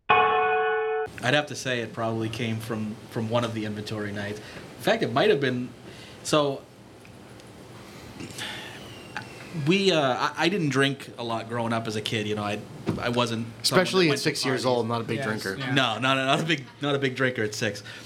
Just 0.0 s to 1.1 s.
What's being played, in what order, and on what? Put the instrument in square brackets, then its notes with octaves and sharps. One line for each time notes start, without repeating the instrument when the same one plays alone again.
[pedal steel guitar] A4 F#5 G#5 C#6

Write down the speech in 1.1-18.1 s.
I'd have to say it probably came from from one of the inventory nights. In fact, it might have been. So we, uh, I, I didn't drink a lot growing up as a kid. You know, I I wasn't. Especially at six years old, not a big Yes, drinker. yeah. No, not a, not a big not a big drinker at six.